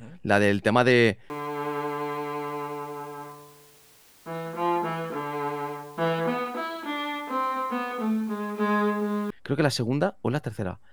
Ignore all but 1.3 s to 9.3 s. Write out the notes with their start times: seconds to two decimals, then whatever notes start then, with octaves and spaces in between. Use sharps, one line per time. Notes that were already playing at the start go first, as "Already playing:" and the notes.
Already playing: D3
4.27 E3
4.55 F3
4.84 E3
5.12 D3
5.98 E3
6.27 B3
6.56 E4
6.85 D4
7.28 C4
7.71 B3
8.00 A3
8.29 G#3
8.57 G#3
9.00 G#3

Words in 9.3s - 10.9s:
Creo que la segunda o la tercera.